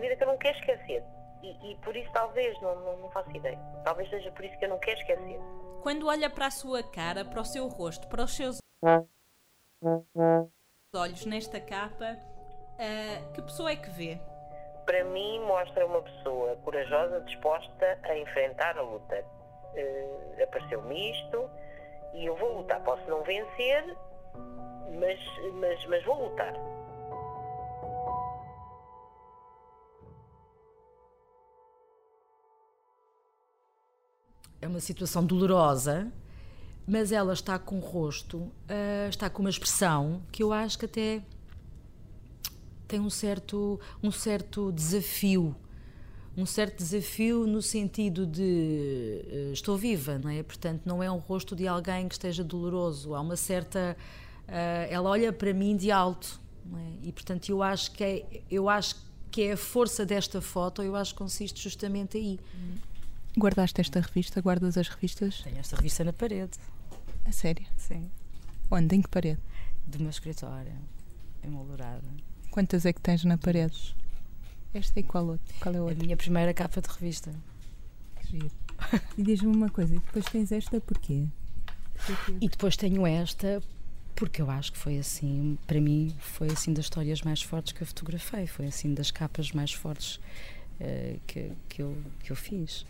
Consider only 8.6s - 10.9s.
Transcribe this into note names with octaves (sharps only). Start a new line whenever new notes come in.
E3
E3
E3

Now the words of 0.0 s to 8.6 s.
vida que eu não quero esquecer. E, e por isso talvez, não, não, não, faço ideia. Talvez seja por isso que eu não quero esquecer. Quando olha para a sua cara, para o seu rosto, para os seus